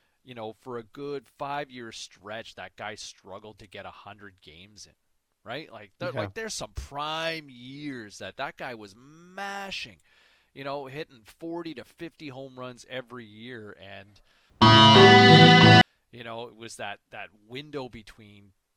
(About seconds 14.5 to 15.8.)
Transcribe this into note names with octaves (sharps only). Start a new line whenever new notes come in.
A2 C#3
G3 B3
E3
A2 B3